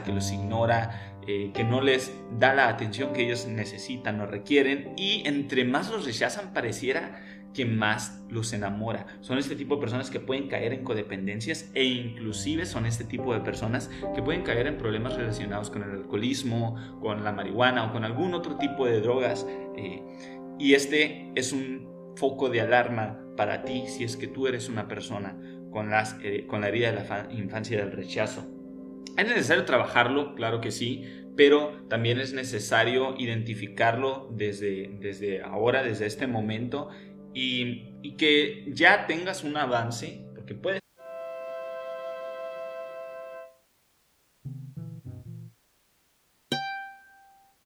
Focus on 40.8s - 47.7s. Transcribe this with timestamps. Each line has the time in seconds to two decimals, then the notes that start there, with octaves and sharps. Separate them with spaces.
41.01 C5 E5
44.45 C3 D#3 B3 C4
44.77 A#2 D3 E3
45.04 D#1 G2 B2 C4
45.25 A#2 E3
46.52 G5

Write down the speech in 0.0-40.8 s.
que los ignora, que no les da la atención que ellos necesitan o requieren y entre más los rechazan pareciera que más los enamora. Son este tipo de personas que pueden caer en codependencias e inclusive son este tipo de personas que pueden caer en problemas relacionados con el alcoholismo, con la marihuana o con algún otro tipo de drogas. Eh, y este es un foco de alarma para ti si es que tú eres una persona con, las, eh, con la herida de la infancia del rechazo. ¿Es necesario trabajarlo? Claro que sí, pero también es necesario identificarlo desde, desde ahora, desde este momento, y, que ya tengas un avance porque puede